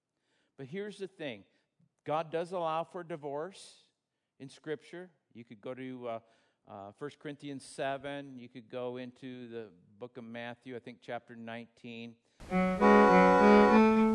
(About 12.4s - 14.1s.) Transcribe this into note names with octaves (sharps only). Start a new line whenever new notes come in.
F#3
G#3 C#4 F#4 B4
F#3
G#3
A3